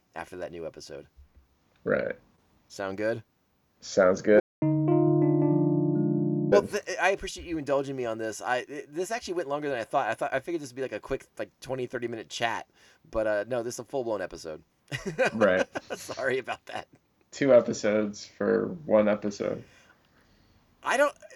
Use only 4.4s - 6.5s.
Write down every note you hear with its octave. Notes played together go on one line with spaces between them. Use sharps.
D3 D#4
F4
D#4
D3
D4
D4
F3
G#3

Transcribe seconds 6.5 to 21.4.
Well, th- I appreciate you indulging me on this. I it- this actually went longer than I thought. I thought I figured this would be like a quick like 20 30 minute chat, but uh no, this is a full-blown episode. right. Sorry about that. Two episodes for one episode. I don't